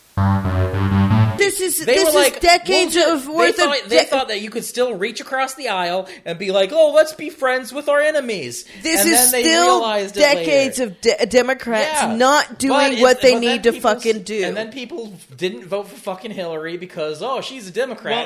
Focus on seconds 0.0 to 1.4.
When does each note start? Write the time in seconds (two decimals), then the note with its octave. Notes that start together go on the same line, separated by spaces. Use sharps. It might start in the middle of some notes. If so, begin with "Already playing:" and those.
0.17 G2
0.45 F#2
0.73 G2
0.91 G2
1.10 A2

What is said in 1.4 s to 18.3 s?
this- this is- They this were is like, decades we'll of worth they of thought, They de- thought that you could still reach across the aisle and be like, "Oh, let's be friends with our enemies." This and is then they still decades of de- Democrats Yeah. Not doing it's- what they need to fucking do. And then people didn't vote for fucking Hillary because oh she's a Democrat.